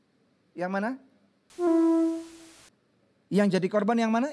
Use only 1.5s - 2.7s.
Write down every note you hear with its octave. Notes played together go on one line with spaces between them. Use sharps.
F4
E4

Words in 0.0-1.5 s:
Yang mana?